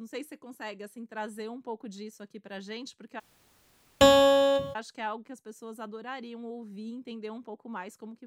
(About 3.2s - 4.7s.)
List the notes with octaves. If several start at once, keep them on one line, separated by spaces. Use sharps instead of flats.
C#4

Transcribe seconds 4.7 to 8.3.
acho que é algo que as pessoas adorariam ouvir, entender um pouco mais como que